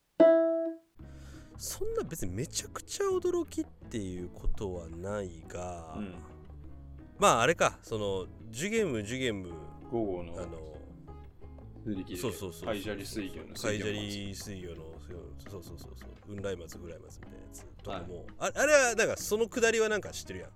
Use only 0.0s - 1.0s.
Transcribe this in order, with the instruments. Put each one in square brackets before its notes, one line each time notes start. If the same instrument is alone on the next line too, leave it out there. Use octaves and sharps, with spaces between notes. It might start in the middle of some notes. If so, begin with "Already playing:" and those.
[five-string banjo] E4